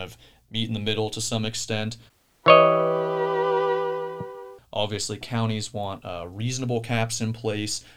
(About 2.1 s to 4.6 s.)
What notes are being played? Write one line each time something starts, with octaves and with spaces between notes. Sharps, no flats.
E3 G4 B4 C#5 D#5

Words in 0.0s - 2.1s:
of meet in the middle to some extent.